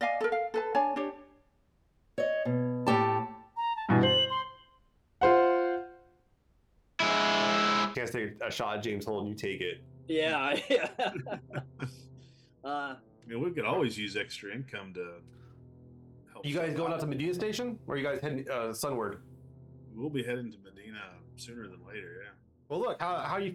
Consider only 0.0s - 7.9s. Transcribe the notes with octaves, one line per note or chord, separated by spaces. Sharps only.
D5 D#5 F5 G#5
A4 A#4
F5
A4 B4 A5
D4 C#5 G#5 A5
D4 G4 C#5
C#5 D#5
B2
A2 G4 A5
A#5
A5
G2 B2 E3 G#5
C5 F#7
C6
F4 C5 F#5
G#3 E4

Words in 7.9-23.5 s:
chance to take a shot at James Holden, you take it. Yeah. yeah. uh, I mean, we could always use extra income to help. You guys going out to out. Medina Station, or are you guys heading uh, sunward? We'll be heading to Medina sooner than later. Yeah. Well, look, how how you